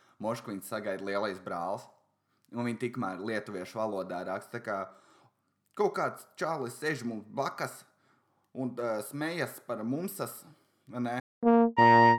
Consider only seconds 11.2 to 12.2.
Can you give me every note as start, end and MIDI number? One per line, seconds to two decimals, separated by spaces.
11.43 11.65 58
11.78 12.11 46
11.78 12.12 82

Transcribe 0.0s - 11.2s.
Mošku, viņas sagaida lielais brālis, un viņi tikmēr lietuviešu valodā raksta, kā kaut kāds čālis sēž mums blakus un uh, smējas par mumsas?